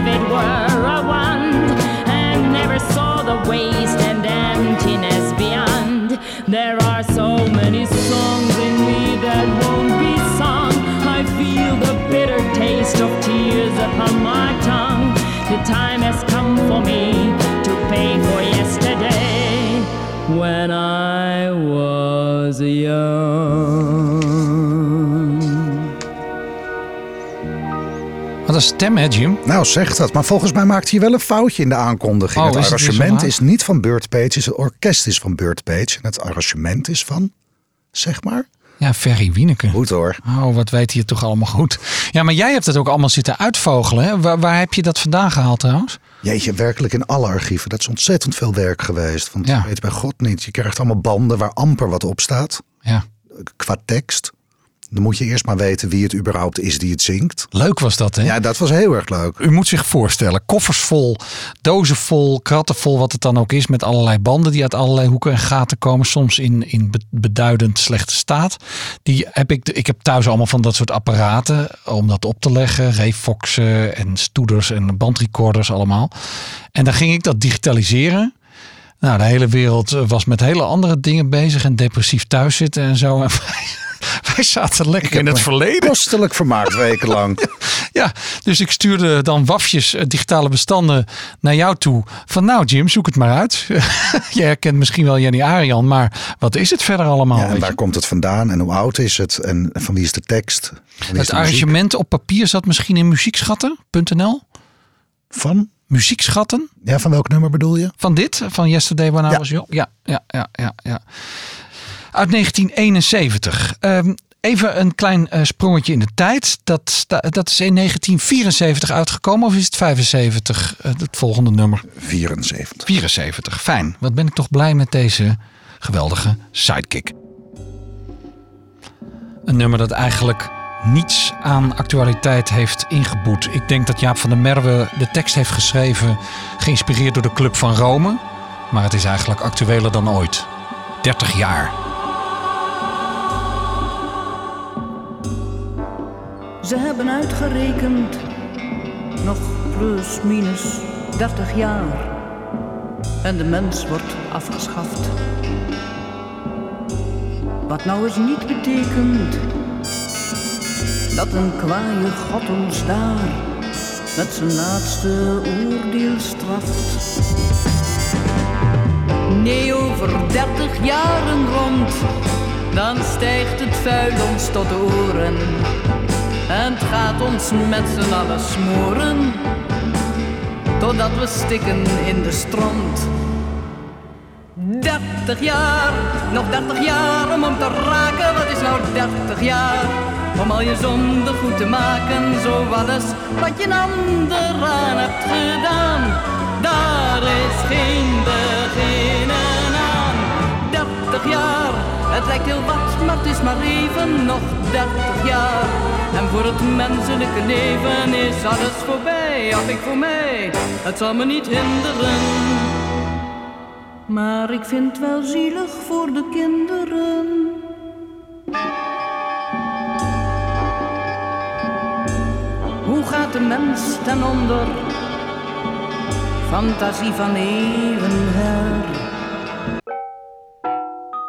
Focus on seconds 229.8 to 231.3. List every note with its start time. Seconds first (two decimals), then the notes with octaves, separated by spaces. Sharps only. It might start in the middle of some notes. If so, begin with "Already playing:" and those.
229.87 A#4 C#5 G5
230.64 D#4 F4 B4 F#5 A#5
231.13 D#6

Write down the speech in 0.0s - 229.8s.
taste of tears upon my tongue. The time has come for me to pay for yesterday when I was young. Wat een stem, hè, Jim? Nou, zeg dat. Maar volgens mij maakt hij wel een foutje in de aankondiging. Oh, het is zo arrangement is niet van Burt Page. Het orkest is van Burt Page. En het arrangement is van, zeg maar. Ja, Ferry Wieneke. Goed hoor. Oh, wat weet je toch allemaal goed. Ja, maar jij hebt het ook allemaal zitten uitvogelen. Hè? Waar, waar heb je dat vandaan gehaald trouwens? Jeetje, werkelijk in alle archieven. Dat is ontzettend veel werk geweest. Want Ja. je weet bij God niet. Je krijgt allemaal banden waar amper wat op staat. Ja. Qua tekst. Dan moet je eerst maar weten wie het überhaupt is die het zingt. Leuk was dat, hè? Ja, dat was heel erg leuk. U moet zich voorstellen, koffers vol, dozen vol, kratten vol, wat het dan ook is, met allerlei banden die uit allerlei hoeken en gaten komen, soms in, in be- beduidend slechte staat. Die heb ik, ik heb thuis allemaal van dat soort apparaten om dat op te leggen, Refoxen en stoeders en bandrecorders allemaal. En dan ging ik dat digitaliseren. Nou, de hele wereld eh, was met hele andere dingen bezig en depressief thuis zitten en zo. En wij, zaten lekker in het verleden. Kostelijk vermaakt wekenlang. Ja, dus ik stuurde dan wafjes eh, digitale bestanden naar jou toe. Van nou Jim, zoek het maar uit. je herkent misschien wel Jenny Arian, maar wat is het verder allemaal? Ja, en waar je? komt het vandaan en hoe oud is het? En van wie is de tekst? Wie Het arrangement op papier zat misschien in muziekschatten.nl. Van? Muziekschatten? Ja, van welk nummer bedoel je? Van dit, van Yesterday When I Ja. Was Young? Ja, ja, ja, ja, ja. Uit 1971. Ehm, even een klein eh, sprongetje in de tijd. Dat, dat is in 1974 uitgekomen of is het 75? eh, het volgende nummer. 74. 74. Fijn. Wat ben ik toch blij met deze geweldige sidekick. Een nummer dat eigenlijk niets aan actualiteit heeft ingeboet. Ik denk dat Jaap van der Merwe de tekst heeft geschreven, geïnspireerd door de Club van Rome. Maar het is eigenlijk actueler dan ooit. 30 jaar. Ze hebben uitgerekend, nog plus minus 30 jaar. En de mens wordt afgeschaft. Wat nou eens niet betekent dat een kwaaie God ons daar met zijn laatste oordeel straft. Nee, over 30 jaren rond, dan stijgt het vuil ons tot de oren. En het gaat ons met z'n allen smoren, totdat we stikken in de stront. 30 jaar, nog 30 jaar om hem te raken. Wat is nou 30 jaar? Om al je zonde goed te maken, zo alles wat je een ander aan hebt gedaan. Daar is geen beginnen aan. 30 jaar, het lijkt heel wat, maar het is maar even nog 30 jaar. En voor het menselijke leven is alles voorbij, ach ik voor mij, het zal me niet hinderen. Maar ik vind het wel zielig voor de kinderen. Hoe gaat de mens ten onder? Fantasie van eeuwen her.